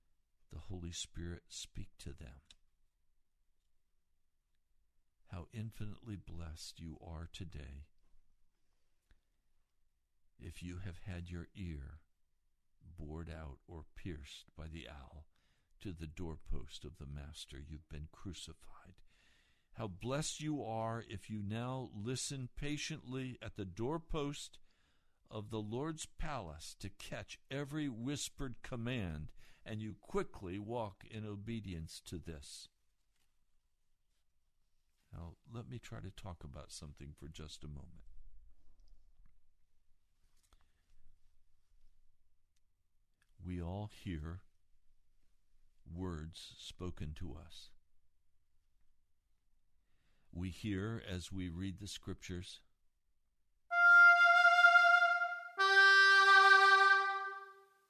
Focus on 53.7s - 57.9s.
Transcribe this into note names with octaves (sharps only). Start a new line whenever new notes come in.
F5
G4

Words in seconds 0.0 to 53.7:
the Holy Spirit speak to them. How infinitely blessed you are today if you have had your ear bored out or pierced by the awl to the doorpost of the Master. You've been crucified. How blessed you are if you now listen patiently at the doorpost of the Lord's palace to catch every whispered command, and you quickly walk in obedience to this. Now, let me try to talk about something for just a moment. We all hear words spoken to us. We hear as we read the scriptures,